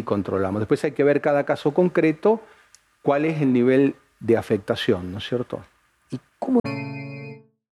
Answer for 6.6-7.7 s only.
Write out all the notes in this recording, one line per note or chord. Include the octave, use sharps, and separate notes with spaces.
A#2 C#3 A3 C7 D7 D#7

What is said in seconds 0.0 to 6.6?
controlamos. Después hay que ver cada caso concreto cuál es el nivel de afectación, ¿no es cierto? ¿Y cómo